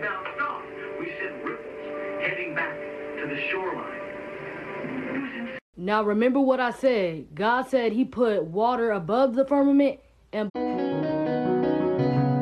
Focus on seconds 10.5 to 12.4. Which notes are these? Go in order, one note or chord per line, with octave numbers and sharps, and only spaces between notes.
B3 D#4
F#3
C#4
D#3
D#4
D#3
D#3 B3
F#3
C#4 D#4
F#3
C#3 B3
C#3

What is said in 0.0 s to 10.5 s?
bounced off, we sent ripples heading back to the shoreline. Now remember what I said. God said he put water above the firmament and